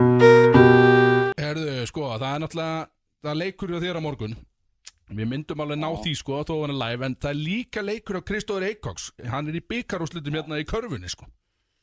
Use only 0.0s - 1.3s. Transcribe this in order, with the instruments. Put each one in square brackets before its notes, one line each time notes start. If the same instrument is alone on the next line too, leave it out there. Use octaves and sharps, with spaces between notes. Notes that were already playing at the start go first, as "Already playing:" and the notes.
Already playing: [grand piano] B2
[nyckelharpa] A#4
[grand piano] B2 [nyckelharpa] G4